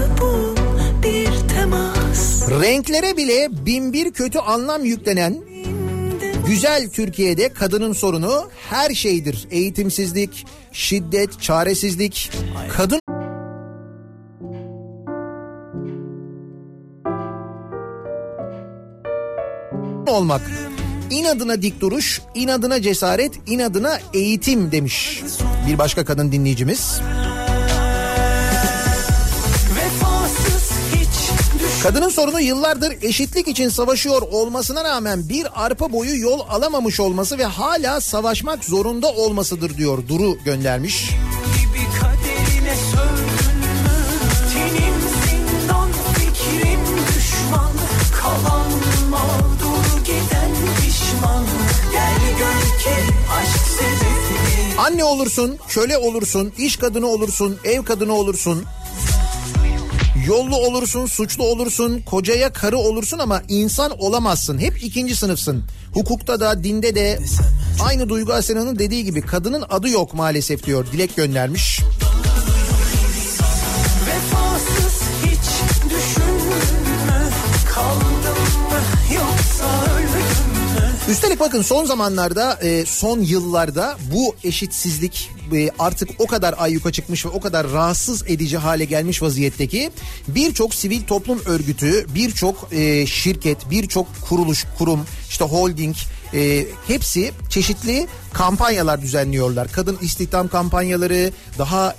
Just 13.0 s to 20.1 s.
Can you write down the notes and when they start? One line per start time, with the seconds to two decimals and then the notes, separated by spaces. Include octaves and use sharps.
13.08 A2 F3 D4
14.41 A2 F3
15.07 D4 F4
15.73 C#3 F3
17.05 A2 F3 E4 G4
17.72 G4 A#4
18.05 A#4 D5
18.39 A#2 G3 C#5 E5
19.05 A#4 D5
19.38 C#5 E5
19.71 C#3 G3